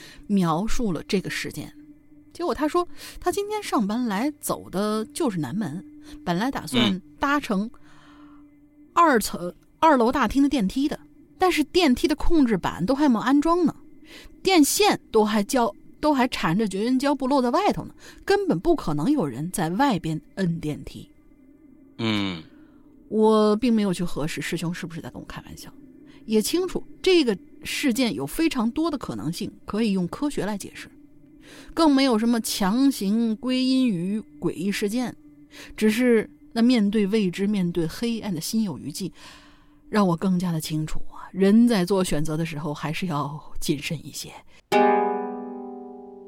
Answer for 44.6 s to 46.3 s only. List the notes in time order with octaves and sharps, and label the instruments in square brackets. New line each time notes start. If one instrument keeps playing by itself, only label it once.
[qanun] G3 G#3 B3